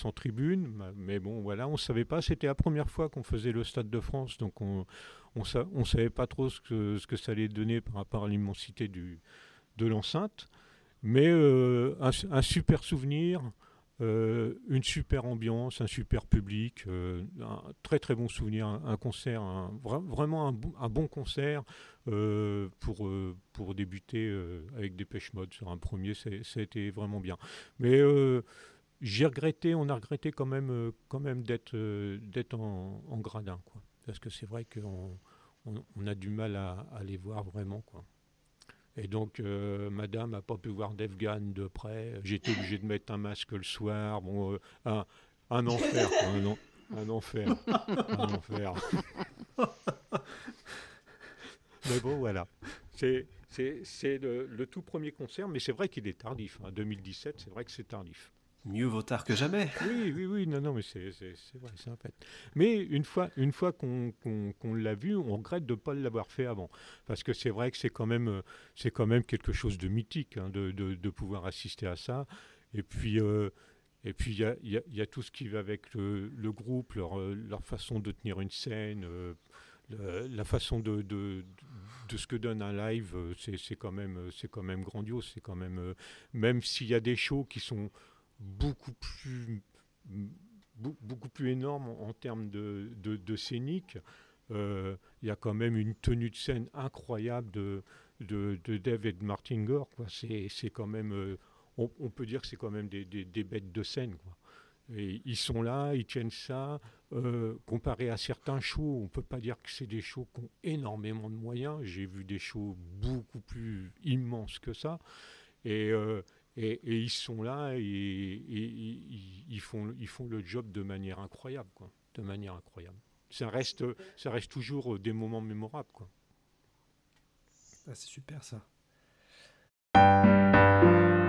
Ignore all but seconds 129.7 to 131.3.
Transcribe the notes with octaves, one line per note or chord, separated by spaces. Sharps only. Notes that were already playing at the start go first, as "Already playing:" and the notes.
G2 G5
G3
G2
F3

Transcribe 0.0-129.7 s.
en tribune, mais bon, voilà, on ne savait pas. C'était la première fois qu'on faisait le Stade de France, donc on ne savait pas trop ce que, ce que ça allait donner par rapport à l'immensité de l'enceinte. Mais un, super souvenir. Euh, une super ambiance, un super public, euh, un très très bon souvenir, un, concert, vraiment un, bon concert euh, pour, débuter avec des pêches Mode sur un premier, ça a été vraiment bien. Mais j'ai regretté, on a regretté quand même, quand même d'être en, gradin, quoi. Parce que c'est vrai qu'on on, a du mal à, à les voir vraiment, quoi. Et donc, euh, madame n'a pas pu voir Defgan de près. J'étais obligé de mettre un masque le soir. Bon, euh, un, un, enfer, un, un, enfer. un enfer. mais bon, voilà. C'est le, le, tout premier concert, mais c'est vrai qu'il est tardif. En hein. 2017, c'est vrai que c'est tardif. Mieux vaut tard que jamais. Oui, oui, oui, non, non, mais c'est vrai, c'est un fait. Mais une fois, une fois qu'on l'a vu, on regrette de ne pas l'avoir fait avant. Parce que c'est vrai que c'est quand, même, quand même quelque chose de mythique hein, de, pouvoir assister à ça. Et puis. Euh, il y a, tout ce qui va avec le, groupe, leur, leur, façon de tenir une scène, euh, la façon de, de, de, ce que donne un live, euh, c'est quand même quand même grandiose. Quand même même s'il y a des shows qui sont beaucoup plus, beaucoup plus énorme en, termes de, scénique. Euh, il y a quand même une tenue de scène incroyable de, de, de Dave et de Martin Gore. C'est quand même, euh, on, peut dire que c'est quand même des, des, bêtes de scène. Ils sont là, ils tiennent ça. Euh, comparé à certains shows, on ne peut pas dire que c'est des shows qui ont énormément de moyens. J'ai vu des shows beaucoup plus immenses que ça. Et, et, ils sont là et, ils, font, ils font le job de manière incroyable, quoi. De manière incroyable. Ça reste, ça reste toujours des moments mémorables, quoi. Ah, c'est super ça.